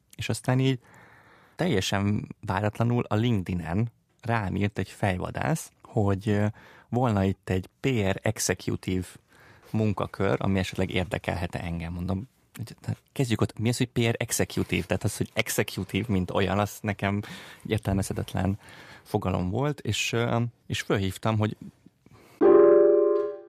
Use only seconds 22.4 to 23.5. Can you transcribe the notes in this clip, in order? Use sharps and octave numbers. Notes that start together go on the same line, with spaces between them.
F4 G4 G#4 D5